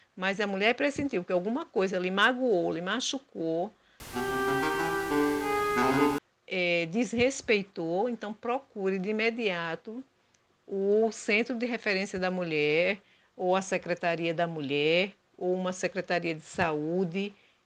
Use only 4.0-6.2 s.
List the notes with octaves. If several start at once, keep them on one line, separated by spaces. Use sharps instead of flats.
B2 G4
C3
C#3
D#3
E3
D3
G#4
B2
C3
C#3
D3